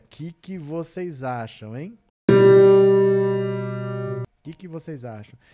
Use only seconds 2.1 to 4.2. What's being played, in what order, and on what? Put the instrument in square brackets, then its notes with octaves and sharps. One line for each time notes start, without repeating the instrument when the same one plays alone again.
[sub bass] B2 [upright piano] G3